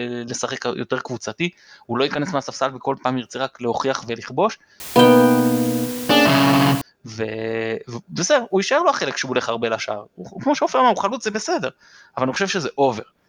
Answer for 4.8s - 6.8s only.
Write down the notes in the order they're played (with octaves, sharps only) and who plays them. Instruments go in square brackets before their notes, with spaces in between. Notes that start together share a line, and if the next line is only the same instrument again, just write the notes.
[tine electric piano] B2 A#3 D#4 [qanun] B3 G5
[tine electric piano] A#3 C#4 G#4 [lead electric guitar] D4
[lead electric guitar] B1 C#3 [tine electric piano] E5